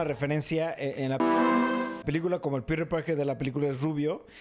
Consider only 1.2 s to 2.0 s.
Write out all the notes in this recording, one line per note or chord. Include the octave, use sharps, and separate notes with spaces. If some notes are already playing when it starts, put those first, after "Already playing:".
Already playing: E3 G3 B3
C5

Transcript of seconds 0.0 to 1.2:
referencia eh, en la